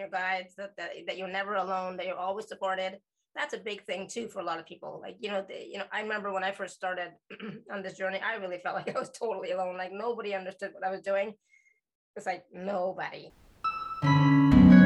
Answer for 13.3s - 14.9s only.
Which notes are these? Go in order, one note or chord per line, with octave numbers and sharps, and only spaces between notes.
E6
D3 C#4 B5
F#3 G#3 B3
C#5 F#6 G#6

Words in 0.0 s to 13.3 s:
your guides that, that, that you're never alone that you're always supported. That's a big thing too for a lot of people. Like you know the, you know i remember when i first started on this journey i really felt like i was totally alone. Like nobody understood what i was doing it's like nobody,